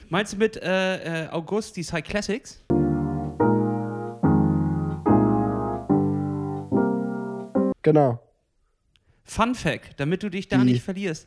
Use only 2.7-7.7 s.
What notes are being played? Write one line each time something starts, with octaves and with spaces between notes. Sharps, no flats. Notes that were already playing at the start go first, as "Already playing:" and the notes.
Already playing: D#2 D3 G3 A#3 F4
A#2 G#3 D#4 A#4
F2 D#3 G#3
C2 A#2 G#3 D#4 G#4
G2 D3 G3
C3 G3 A#3
G3 C4